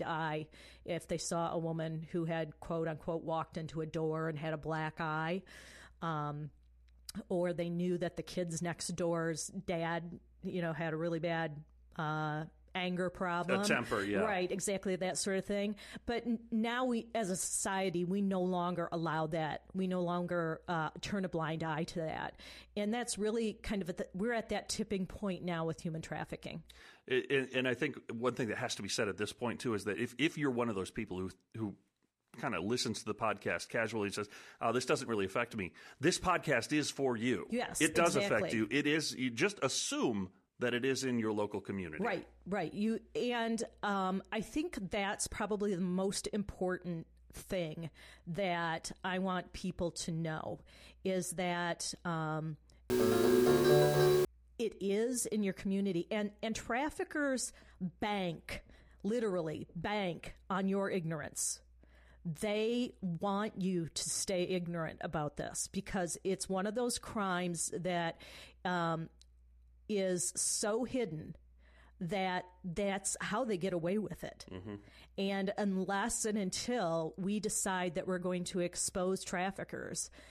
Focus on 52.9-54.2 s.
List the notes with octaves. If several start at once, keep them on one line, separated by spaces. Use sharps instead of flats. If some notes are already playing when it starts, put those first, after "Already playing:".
Already playing: B1
A2
F4
B1
D2 F4
D3 G4
B4
D2
G4